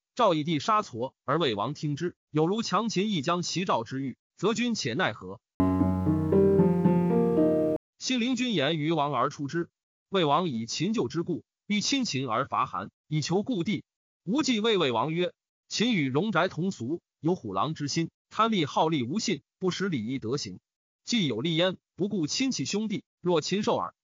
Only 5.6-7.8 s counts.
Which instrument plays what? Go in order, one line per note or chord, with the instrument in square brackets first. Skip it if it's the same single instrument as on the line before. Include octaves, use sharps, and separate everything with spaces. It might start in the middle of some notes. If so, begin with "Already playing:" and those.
Already playing: [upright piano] F#2
F#2
D#3
G3
F3
F3
A#3
D#4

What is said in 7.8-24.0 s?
信陵君言于王而出之，魏王以秦旧之故，欲亲秦而伐韩，以求故地。吴忌谓魏王曰：“秦与戎宅同俗，有虎狼之心，贪利好利，无信，不识礼义德行。既有利焉，不顾亲戚兄弟，若禽兽耳。